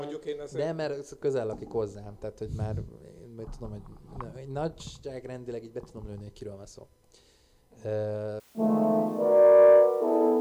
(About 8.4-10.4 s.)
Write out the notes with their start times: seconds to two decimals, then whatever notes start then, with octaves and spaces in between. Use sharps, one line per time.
8.58 E2 D#3 F3 G#3 A3
9.18 F#4 A#4 B4 D5
10.00 B3 E4 G#4 A4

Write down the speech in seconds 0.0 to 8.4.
Mondjuk én azért... De mert közel lakik hozzám, tehát hogy már én tudom, hogy egy nagyságrendileg így be tudom lőni, hogy kiről van szó. Uh,